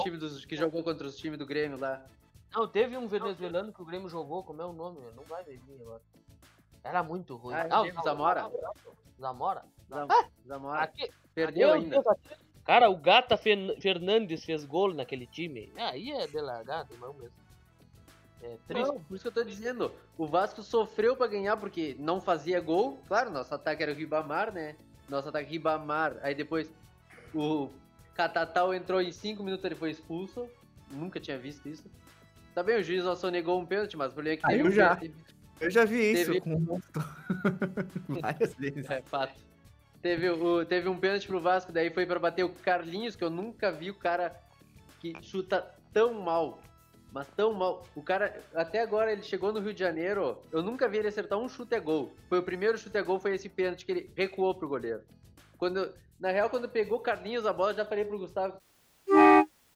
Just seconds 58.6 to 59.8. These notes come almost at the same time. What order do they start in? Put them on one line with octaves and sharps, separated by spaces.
G4 D#4 G#5 F#5